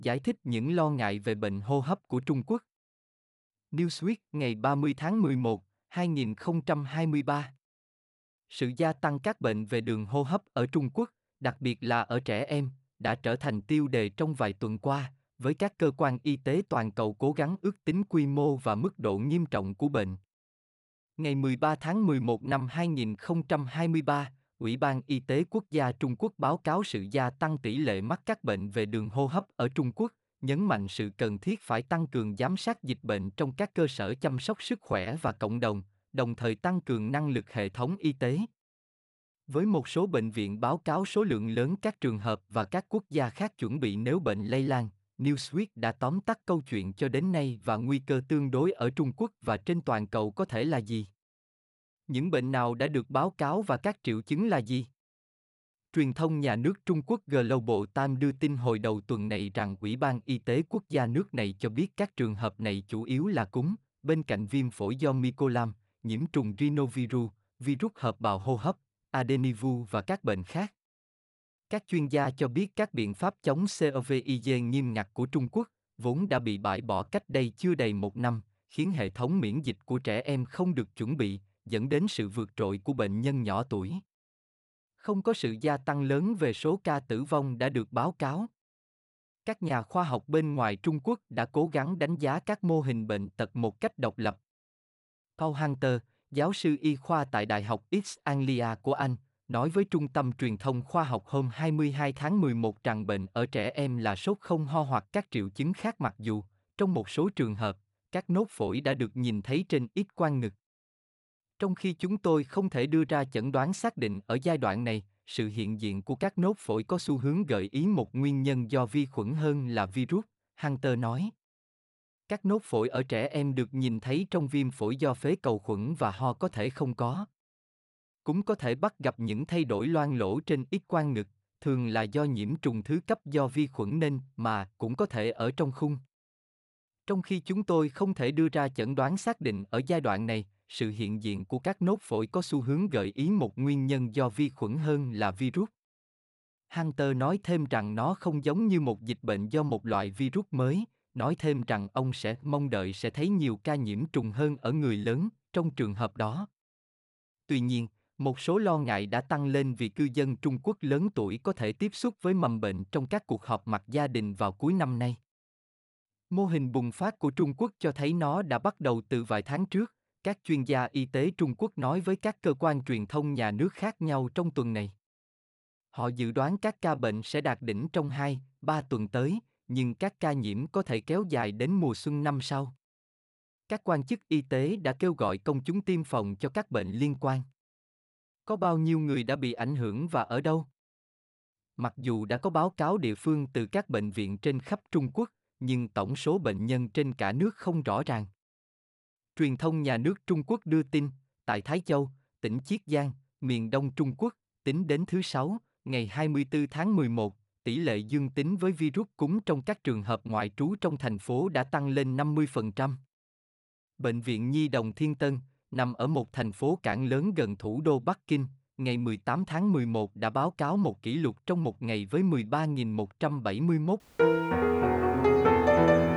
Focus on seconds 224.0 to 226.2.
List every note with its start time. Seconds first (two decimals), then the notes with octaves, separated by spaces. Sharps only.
224.19 E3 A#4
224.51 E2
224.62 G#4
224.82 E1 F#4
225.03 F#4
225.13 C3
225.24 G#4
225.45 E2 A4
225.67 D5
225.77 E3
225.88 D5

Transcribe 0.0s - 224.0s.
giải thích những lo ngại về bệnh hô hấp của Trung Quốc. Newsweek ngày 30 tháng 11, 2023 Sự gia tăng các bệnh về đường hô hấp ở Trung Quốc, đặc biệt là ở trẻ em, đã trở thành tiêu đề trong vài tuần qua, với các cơ quan y tế toàn cầu cố gắng ước tính quy mô và mức độ nghiêm trọng của bệnh. Ngày 13 tháng 11 năm 2023, Ủy ban Y tế Quốc gia Trung Quốc báo cáo sự gia tăng tỷ lệ mắc các bệnh về đường hô hấp ở Trung Quốc, nhấn mạnh sự cần thiết phải tăng cường giám sát dịch bệnh trong các cơ sở chăm sóc sức khỏe và cộng đồng, đồng thời tăng cường năng lực hệ thống y tế. Với một số bệnh viện báo cáo số lượng lớn các trường hợp và các quốc gia khác chuẩn bị nếu bệnh lây lan, Newsweek đã tóm tắt câu chuyện cho đến nay và nguy cơ tương đối ở Trung Quốc và trên toàn cầu có thể là gì. Những bệnh nào đã được báo cáo và các triệu chứng là gì? Truyền thông nhà nước Trung Quốc Global Times đưa tin hồi đầu tuần này rằng Ủy ban Y tế quốc gia nước này cho biết các trường hợp này chủ yếu là cúm, bên cạnh viêm phổi do Mycolam, nhiễm trùng rhinovirus, virus hợp bào hô hấp, adenivu và các bệnh khác. Các chuyên gia cho biết các biện pháp chống COVID nghiêm ngặt của Trung Quốc, vốn đã bị bãi bỏ cách đây chưa đầy một năm, khiến hệ thống miễn dịch của trẻ em không được chuẩn bị, dẫn đến sự vượt trội của bệnh nhân nhỏ tuổi. Không có sự gia tăng lớn về số ca tử vong đã được báo cáo. Các nhà khoa học bên ngoài Trung Quốc đã cố gắng đánh giá các mô hình bệnh tật một cách độc lập. Paul Hunter, giáo sư y khoa tại Đại học East Anglia của Anh, nói với Trung tâm Truyền thông Khoa học hôm 22 tháng 11 rằng bệnh ở trẻ em là sốt không ho hoặc các triệu chứng khác mặc dù, trong một số trường hợp, các nốt phổi đã được nhìn thấy trên ít quang ngực. Trong khi chúng tôi không thể đưa ra chẩn đoán xác định ở giai đoạn này, sự hiện diện của các nốt phổi có xu hướng gợi ý một nguyên nhân do vi khuẩn hơn là virus, Hunter nói. Các nốt phổi ở trẻ em được nhìn thấy trong viêm phổi do phế cầu khuẩn và ho có thể không có. Cũng có thể bắt gặp những thay đổi loang lỗ trên ít quang ngực, thường là do nhiễm trùng thứ cấp do vi khuẩn nên mà cũng có thể ở trong khung. Trong khi chúng tôi không thể đưa ra chẩn đoán xác định ở giai đoạn này, sự hiện diện của các nốt phổi có xu hướng gợi ý một nguyên nhân do vi khuẩn hơn là virus. Hunter nói thêm rằng nó không giống như một dịch bệnh do một loại virus mới, nói thêm rằng ông sẽ mong đợi sẽ thấy nhiều ca nhiễm trùng hơn ở người lớn trong trường hợp đó. Tuy nhiên, một số lo ngại đã tăng lên vì cư dân Trung Quốc lớn tuổi có thể tiếp xúc với mầm bệnh trong các cuộc họp mặt gia đình vào cuối năm nay. Mô hình bùng phát của Trung Quốc cho thấy nó đã bắt đầu từ vài tháng trước, các chuyên gia y tế Trung Quốc nói với các cơ quan truyền thông nhà nước khác nhau trong tuần này. Họ dự đoán các ca bệnh sẽ đạt đỉnh trong 2, 3 tuần tới, nhưng các ca nhiễm có thể kéo dài đến mùa xuân năm sau. Các quan chức y tế đã kêu gọi công chúng tiêm phòng cho các bệnh liên quan. Có bao nhiêu người đã bị ảnh hưởng và ở đâu? Mặc dù đã có báo cáo địa phương từ các bệnh viện trên khắp Trung Quốc, nhưng tổng số bệnh nhân trên cả nước không rõ ràng. Truyền thông nhà nước Trung Quốc đưa tin, tại Thái Châu, tỉnh Chiết Giang, miền đông Trung Quốc, tính đến thứ Sáu, ngày 24 tháng 11, tỷ lệ dương tính với virus cúm trong các trường hợp ngoại trú trong thành phố đã tăng lên 50%. Bệnh viện Nhi đồng Thiên Tân, nằm ở một thành phố cảng lớn gần thủ đô Bắc Kinh, ngày 18 tháng 11 đã báo cáo một kỷ lục trong một ngày với 13.171